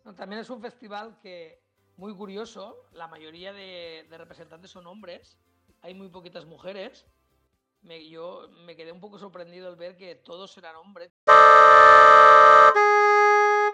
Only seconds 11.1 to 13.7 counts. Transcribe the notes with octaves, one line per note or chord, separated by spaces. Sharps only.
A4 C5 D5 D#5
G#4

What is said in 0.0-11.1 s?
No, También es un festival que, muy curioso, la mayoría de, de representantes son hombres, hay muy poquitas mujeres. Me, yo me quedé un poco sorprendido al ver que todos eran hombres.